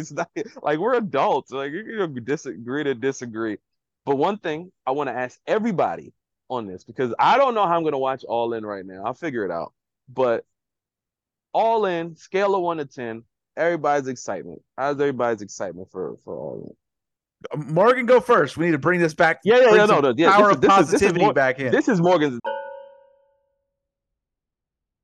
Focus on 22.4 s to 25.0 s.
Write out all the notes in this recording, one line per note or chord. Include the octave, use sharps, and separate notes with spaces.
C5 C#5 A5 A#5